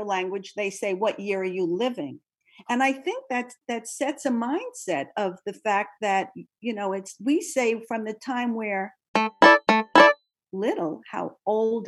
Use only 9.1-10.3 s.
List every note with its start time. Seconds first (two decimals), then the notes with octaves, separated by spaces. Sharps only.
9.15 A3
9.42 E4 A4 D5
9.69 A3
9.95 E4 A4 D5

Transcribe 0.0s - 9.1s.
language, they say, "What year are you living?" And I think that that sets a mindset of the fact that you know it's we say from the time we're